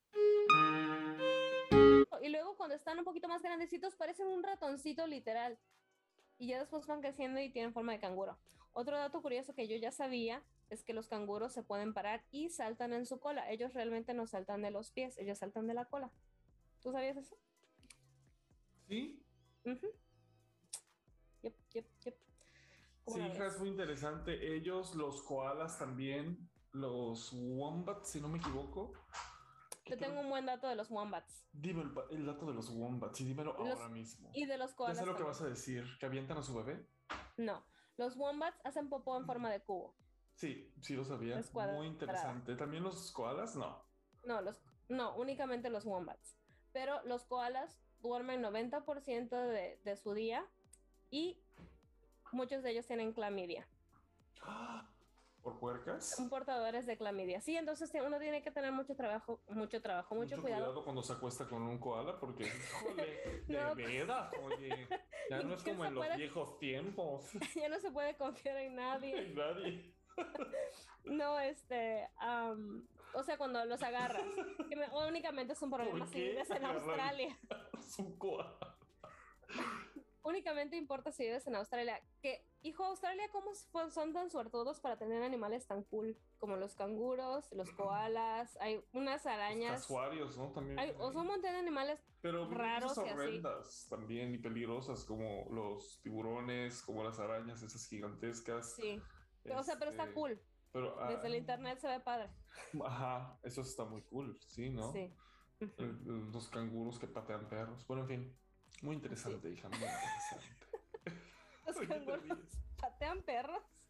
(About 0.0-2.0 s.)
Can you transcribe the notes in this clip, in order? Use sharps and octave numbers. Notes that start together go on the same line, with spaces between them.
G#4
D#3 D#6
C5
A1 C#4 G#4